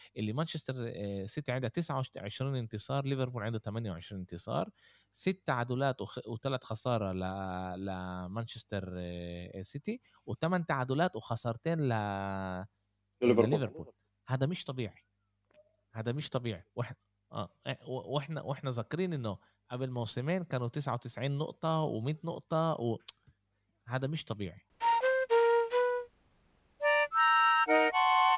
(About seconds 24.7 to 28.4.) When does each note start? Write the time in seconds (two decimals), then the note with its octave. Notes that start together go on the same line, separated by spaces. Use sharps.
24.82 A#5
25.02 C5
25.30 A#4
25.72 B4
26.82 D5 A#5
27.14 A#5 E6 G6
27.67 D#4 A#4 D#5 F#5
27.92 F#5 A5 C6 C#6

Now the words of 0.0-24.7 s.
اللي مانشستر آه، سيتي عندها 29 انتصار ليفربول عنده 28 انتصار. ست تعادلات وثلاث خسارة لمانشستر آه، سيتي وثمان تعادلات وخسارتين ل ليفربول هذا مش طبيعي. هذا مش طبيعي. وإحنا آه وإحنا وإحنا ذاكرين إنه قبل موسمين كانوا 99 نقطة و100 نقطة و... هذا مش طبيعي.